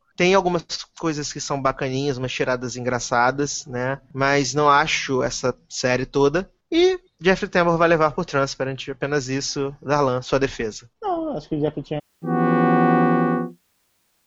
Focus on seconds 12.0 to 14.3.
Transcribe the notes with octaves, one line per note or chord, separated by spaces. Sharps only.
E3 F3 B3 C#4 F#4 G4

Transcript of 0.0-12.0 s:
Tem algumas coisas que são bacaninhas, umas tiradas engraçadas, né? Mas não acho essa série toda. E Jeffrey Tambor vai levar por Transparent, apenas isso. Darlan, sua defesa. Não, acho que o Jeffrey